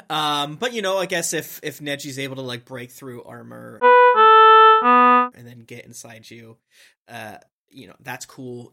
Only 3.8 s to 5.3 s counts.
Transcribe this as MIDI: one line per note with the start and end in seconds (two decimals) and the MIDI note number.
3.83 4.11 71
4.16 4.79 69
4.84 5.21 59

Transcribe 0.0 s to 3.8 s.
Um, but you know, I guess if if Neji's able to like break through armor